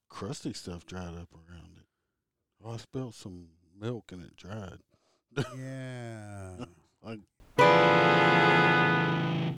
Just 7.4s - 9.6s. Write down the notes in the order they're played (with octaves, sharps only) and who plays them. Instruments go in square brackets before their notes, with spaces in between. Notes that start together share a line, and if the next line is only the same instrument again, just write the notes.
[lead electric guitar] C#3 E3 [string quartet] F3 G#4 A4 [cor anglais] B3 [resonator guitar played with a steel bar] B4 D5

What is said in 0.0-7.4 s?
crusty stuff dried up around it. Oh, I spilled some milk and it dried. Yeah. My